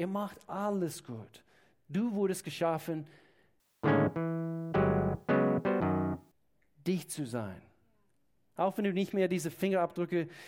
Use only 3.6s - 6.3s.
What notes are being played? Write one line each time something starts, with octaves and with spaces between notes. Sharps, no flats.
A2 D3 D#3 G#3 A#3 C#4
E3
G1 F#3 G#3 G4 F#5
C#3 F#3 G#3 B3
G3 B3 F#4 C5
F#2 D#3